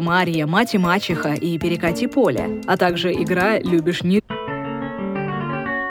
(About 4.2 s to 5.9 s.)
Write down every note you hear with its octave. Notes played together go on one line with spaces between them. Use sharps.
A3 B4
C#3 A4
A#3
C#4
G3
D3 G4
A#3 F#4
F4
C#4 G4
C#4 F#4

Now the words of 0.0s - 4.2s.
Марья, мать и мачеха и перекати поле, а также игра «любишь-не